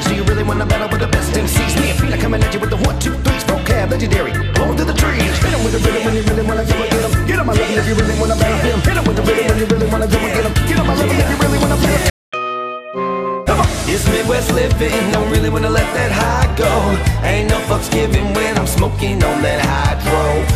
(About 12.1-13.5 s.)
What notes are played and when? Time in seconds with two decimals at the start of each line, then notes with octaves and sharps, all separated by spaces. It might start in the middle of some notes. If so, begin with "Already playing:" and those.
12.33 B2 D#5
12.94 C3 F#3 C6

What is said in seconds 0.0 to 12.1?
Do you really wanna battle with the best Me and at you with the legendary, the trees. Hit 'em with the rhythm when you really wanna go and get 'em. Get if you really wanna battle him. Hit 'em with the rhythm when you really wanna go and get 'em. Get if you really wanna 'em.